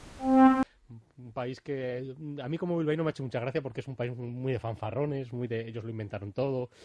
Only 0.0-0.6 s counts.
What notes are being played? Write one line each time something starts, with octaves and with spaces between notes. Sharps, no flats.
C4